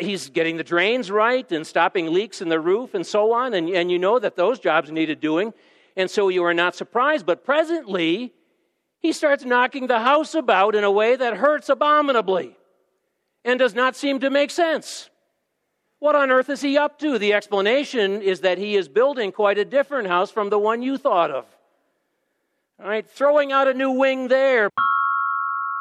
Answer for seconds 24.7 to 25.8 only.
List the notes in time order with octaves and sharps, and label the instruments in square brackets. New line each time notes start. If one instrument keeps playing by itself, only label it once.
[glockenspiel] C#6 E6 F6